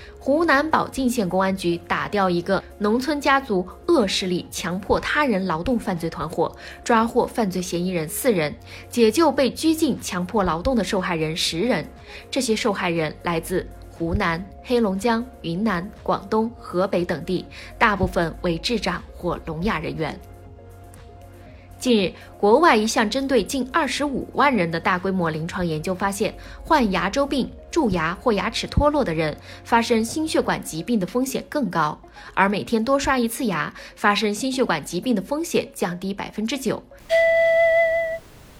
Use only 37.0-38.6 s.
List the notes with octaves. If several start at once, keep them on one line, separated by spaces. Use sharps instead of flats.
E5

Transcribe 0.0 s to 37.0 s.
湖南保靖县公安局打掉一个农村家族恶势力强迫他人劳动犯罪团伙，抓获犯罪嫌疑人四人，解救被拘禁强迫劳动的受害人十人。这些受害人来自湖南、黑龙江、云南、广东、河北等地，大部分为智障或聋哑人员。近日，国外一项针对近二十五万人的大规模临床研究发现，患牙周病、蛀牙或牙齿脱落的人，发生心血管疾病的风险更高；而每天多刷一次牙，发生心血管疾病的风险降低百分之九；